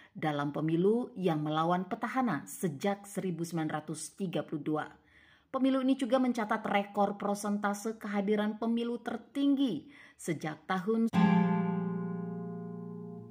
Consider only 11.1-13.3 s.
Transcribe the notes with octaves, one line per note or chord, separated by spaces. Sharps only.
A#2 F3 G3 G#3 G5 A5